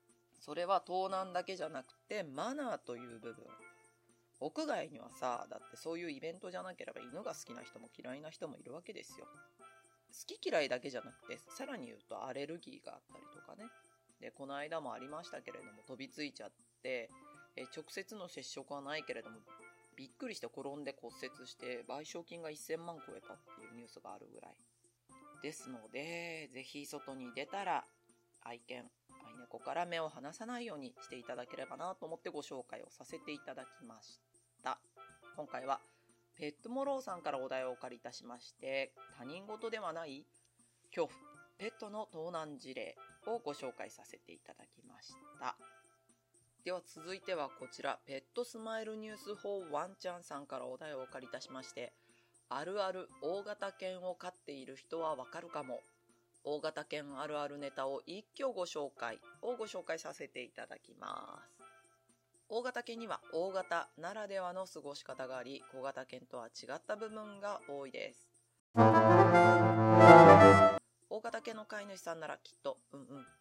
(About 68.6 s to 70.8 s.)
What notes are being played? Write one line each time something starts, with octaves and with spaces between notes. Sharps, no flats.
A2 A#3
A2 E4
F3 F4
G4
F3
F5
A2
A2
A2
F3
E5
E3 F5
E5
G2
D5
G2 E5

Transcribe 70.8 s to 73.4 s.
大型犬の飼い主さんならきっと、うんうん、